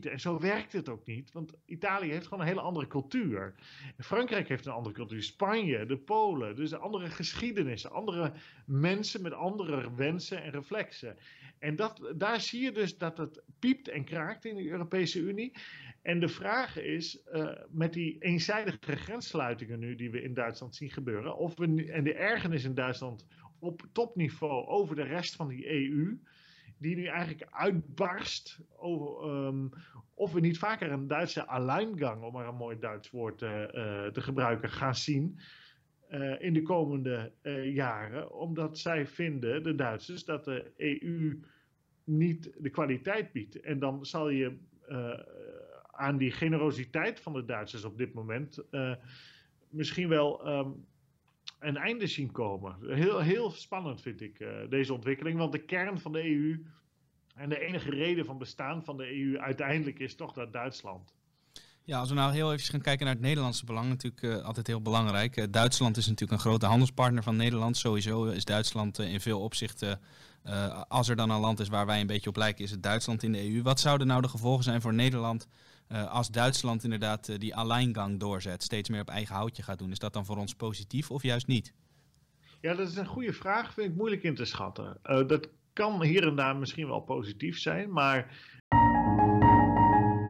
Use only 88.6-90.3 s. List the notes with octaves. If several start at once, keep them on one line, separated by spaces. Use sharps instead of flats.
A#1 A#5
G#5
G#2
G#5
A#1 A#5
G#5
G#2 A#5
G#5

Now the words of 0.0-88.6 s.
En zo werkt het ook niet, want Italië heeft gewoon een hele andere cultuur. Frankrijk heeft een andere cultuur, Spanje, de Polen, dus andere geschiedenissen, andere mensen met andere wensen en reflexen. En dat, daar zie je dus dat het piept en kraakt in de Europese Unie. En de vraag is, uh, met die eenzijdige grenssluitingen nu die we in Duitsland zien gebeuren, of we, en de ergernis in Duitsland op topniveau over de rest van die EU die nu eigenlijk uitbarst over um, of we niet vaker een Duitse alleingang, om maar een mooi Duits woord uh, uh, te gebruiken, gaan zien uh, in de komende jaren. Omdat zij vinden, de Duitsers, dat de EU niet de kwaliteit biedt. En dan zal je aan die generositeit van de Duitsers op dit moment misschien wel um, een einde zien komen. Heel, heel spannend vind ik uh, deze ontwikkeling, want de kern van de EU en de enige reden van bestaan van de EU uiteindelijk is toch dat Duitsland. Ja, als we nou heel even gaan kijken naar het Nederlandse belang, natuurlijk uh, altijd heel belangrijk. Uh, Duitsland is natuurlijk een grote handelspartner van Nederland. Sowieso is Duitsland in veel opzichten, als er dan een land is waar wij een beetje op lijken, is het Duitsland in de EU. Wat zouden nou de gevolgen zijn voor Nederland als Duitsland inderdaad die alleingang doorzet, steeds meer op eigen houtje gaat doen? Is dat dan voor ons positief of juist niet? Ja, dat is een goede vraag, vind ik moeilijk in te schatten. dat kan hier en daar misschien wel positief zijn, maar